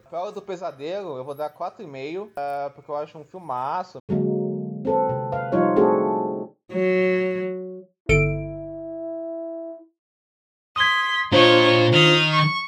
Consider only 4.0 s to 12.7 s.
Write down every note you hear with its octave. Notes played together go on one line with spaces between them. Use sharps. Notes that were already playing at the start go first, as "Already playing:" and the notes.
D3 F#3 G#3 A#3
C4 A4 B4
C3
B4 F5
F3 G3 D#4 F4 C#5
A3 C4 D4 F#4 G#4 A4
F#3
G1 E4 A4 D7
C6 D#6 G#6 B6
A#2 D4 F4 C5 C#5 D#5
D#3 D#6 F6
C#6